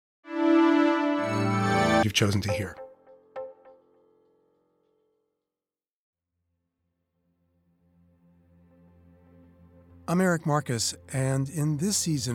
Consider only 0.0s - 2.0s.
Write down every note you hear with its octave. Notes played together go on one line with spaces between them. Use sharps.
D4 E4
A2 G3 E6 C#7
E2 A3 D5 G5 A6 C#7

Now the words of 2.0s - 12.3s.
you've chosen to hear. I'm Eric Marcus, and in this season